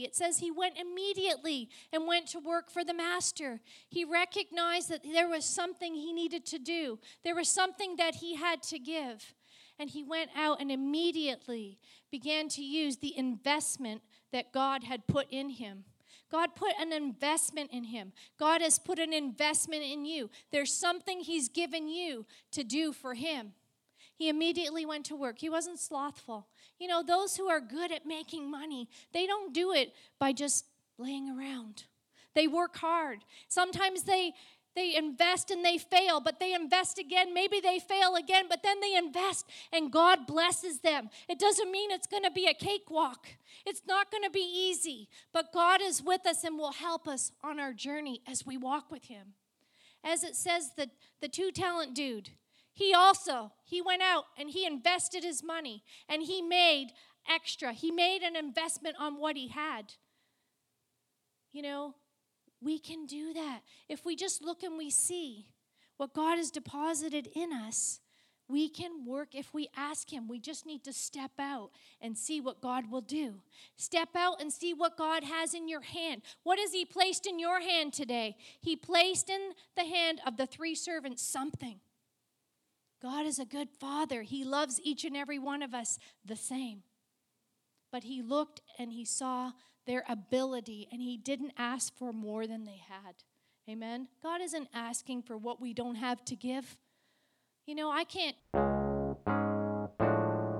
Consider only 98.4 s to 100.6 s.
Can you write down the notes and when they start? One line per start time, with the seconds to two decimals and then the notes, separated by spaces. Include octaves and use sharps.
98.54 C#2 C#3 G#3
99.27 G#2 G#3 C#4 G#4
100.00 A2 F3 G#3 D4 F#4